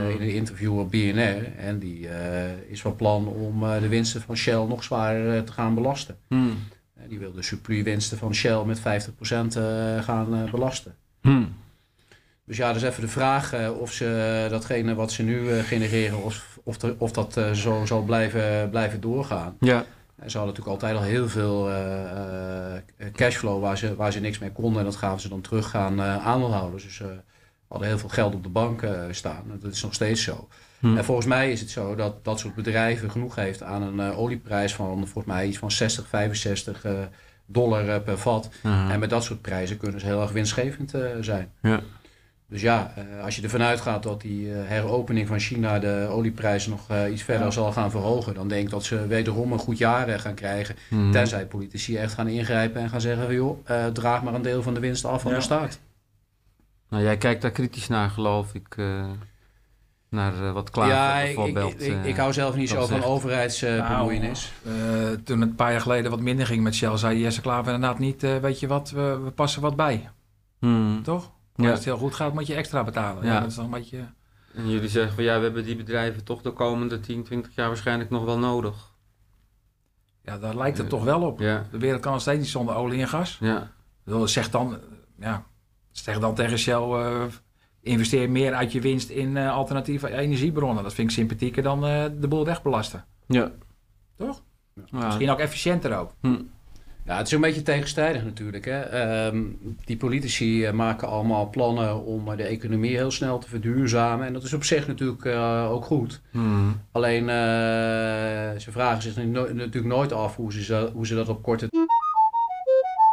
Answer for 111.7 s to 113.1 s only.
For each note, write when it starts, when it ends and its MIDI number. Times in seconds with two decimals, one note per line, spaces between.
111.73 111.83 64
111.89 112.00 82
112.01 112.14 87
112.15 112.26 81
112.33 112.48 82
112.48 112.59 78
112.66 112.80 72
112.83 112.96 78
112.97 113.09 81